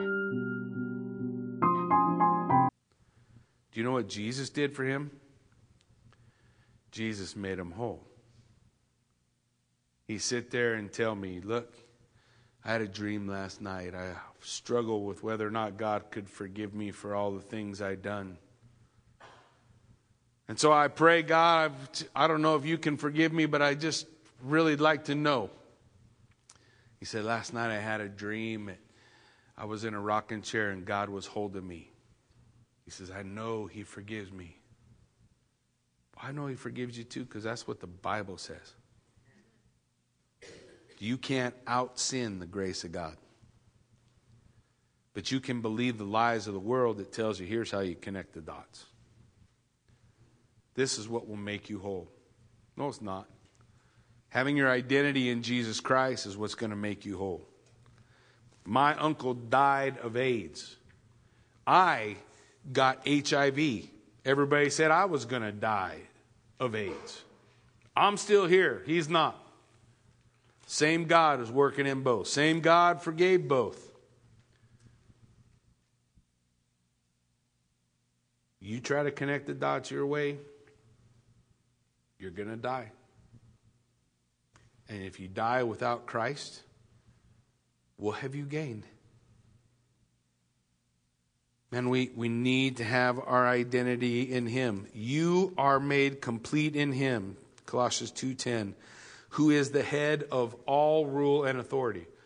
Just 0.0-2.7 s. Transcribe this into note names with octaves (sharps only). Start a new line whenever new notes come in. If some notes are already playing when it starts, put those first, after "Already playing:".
Already playing: G3 F6
B2
B2
B2
F3 C6 D#6
G#5 C6
F3
G#5 C6
C3 G5 B5